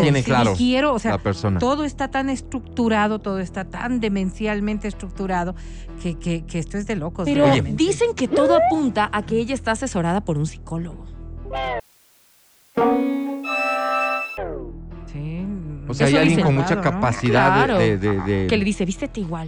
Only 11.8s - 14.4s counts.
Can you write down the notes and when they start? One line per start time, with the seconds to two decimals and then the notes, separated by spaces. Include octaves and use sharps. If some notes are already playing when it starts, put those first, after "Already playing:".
12.77 A#3 B3 C#4
13.46 C4 D5 E5 E6